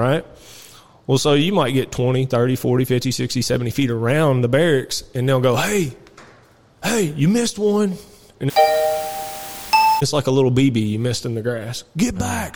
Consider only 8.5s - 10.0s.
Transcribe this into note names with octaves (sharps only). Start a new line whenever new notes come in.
A#4 D#5 G5
A5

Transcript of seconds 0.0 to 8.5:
right? Well, so you might get 20, 30, 40, 50, 60, 70 feet around the barracks, and they'll go, hey, hey, you missed one. And